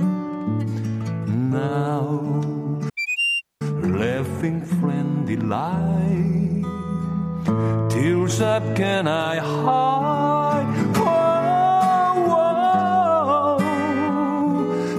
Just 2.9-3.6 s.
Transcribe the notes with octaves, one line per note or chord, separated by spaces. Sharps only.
D7
D#7
F7